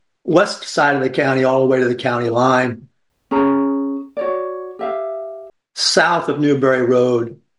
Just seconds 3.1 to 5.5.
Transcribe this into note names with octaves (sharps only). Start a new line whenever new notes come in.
C#4 G#4 A#5
F#4 C#5 D5
G4 E5 F5